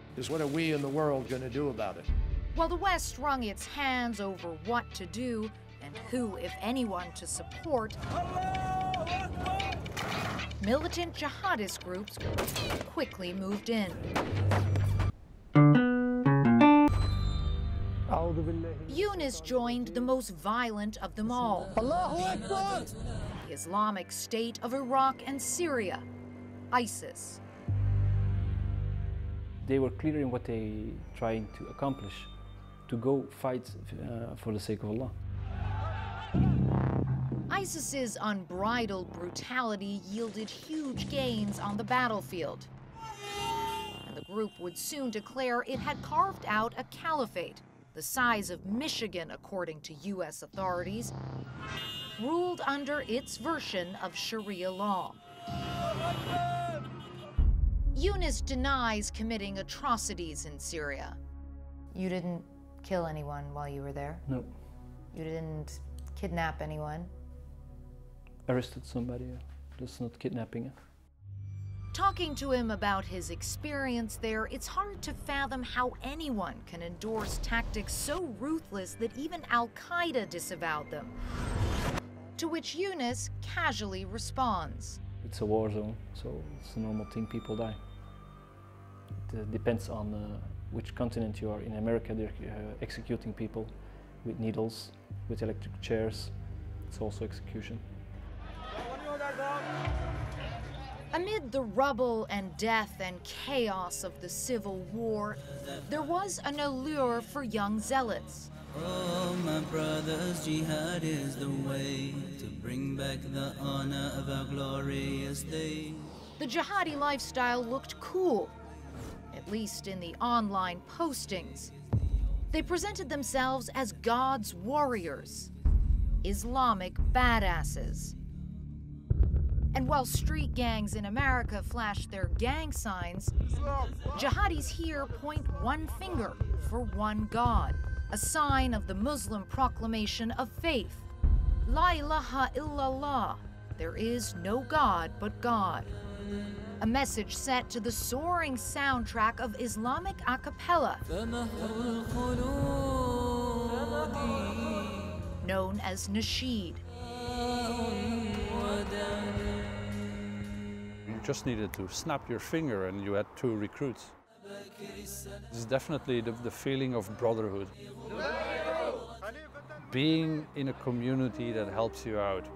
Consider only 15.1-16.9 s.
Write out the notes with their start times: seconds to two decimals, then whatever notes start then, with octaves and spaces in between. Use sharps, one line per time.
15.55 D3
15.75 B3
16.26 C#3
16.45 A#2
16.61 D4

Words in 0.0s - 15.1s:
is what are we in the world going to do about it? While the West wrung its hands over what to do and who, if anyone, to support, militant jihadist groups quickly moved in.